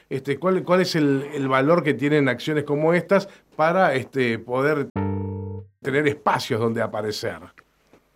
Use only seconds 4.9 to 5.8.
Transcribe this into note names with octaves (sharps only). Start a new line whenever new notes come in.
G2 A4 A#4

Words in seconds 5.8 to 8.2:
tener espacios donde aparecer?